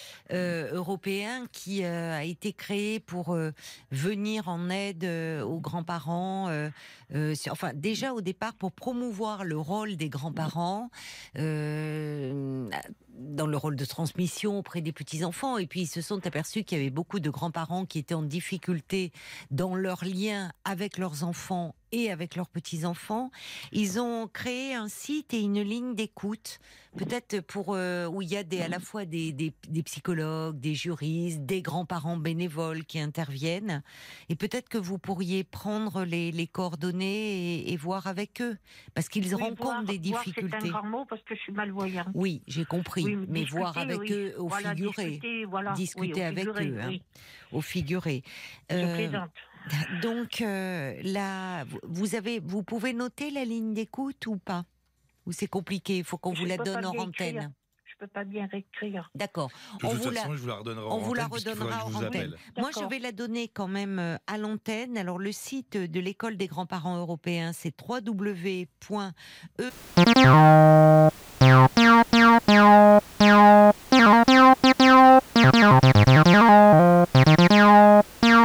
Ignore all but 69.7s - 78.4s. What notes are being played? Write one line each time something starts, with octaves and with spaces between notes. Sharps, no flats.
F3
A#3
C4
C3
D#3
C3
A#3
A#3
G#3
G#3
C4
A#3
G#3
A#3
C4
C4
C4
A#3
C3
A#3
G#3
C3
C3
G#2
C3
D#3
F3
G#3
A#3
G#3
D#3
F3
C3
D#3
F3
G#3
A#3